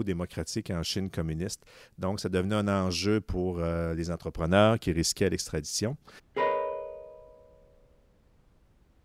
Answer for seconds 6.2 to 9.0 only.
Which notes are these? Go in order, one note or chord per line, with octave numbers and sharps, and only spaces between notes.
G#4 A#4 B4 C#5 D#5